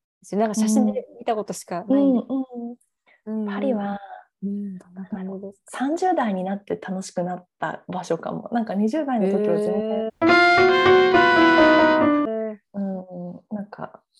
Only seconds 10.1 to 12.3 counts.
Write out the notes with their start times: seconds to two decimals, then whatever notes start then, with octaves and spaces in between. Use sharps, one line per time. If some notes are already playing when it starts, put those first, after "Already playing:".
10.22 E4
10.28 F4 F5
10.58 F#4
10.71 C5
10.86 F#4
11.14 F4 B4
11.36 E4
11.58 D#4
11.79 D#4
12.01 D4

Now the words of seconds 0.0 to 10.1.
ですよ。なんか写真で見たことしかない。うんうんうんパリ、はうん、どんな感じです？か。30代になって楽しくなった場所かも。なんか20代の時は全然、へ